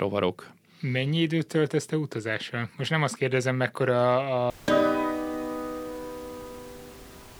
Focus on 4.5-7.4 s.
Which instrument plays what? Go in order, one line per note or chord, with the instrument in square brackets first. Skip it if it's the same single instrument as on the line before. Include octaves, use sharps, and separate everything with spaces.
[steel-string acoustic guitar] B3 [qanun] D#4 [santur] G4 B4 D#5 [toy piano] D5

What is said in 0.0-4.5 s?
rovarok Mennyi időt töltözte utazással? Most nem azt kérdezem, mekkora